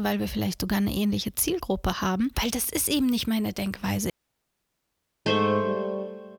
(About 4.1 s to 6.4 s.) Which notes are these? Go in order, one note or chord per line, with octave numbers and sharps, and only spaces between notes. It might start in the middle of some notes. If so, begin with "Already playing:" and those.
G#2 A3 C5 C#6
G3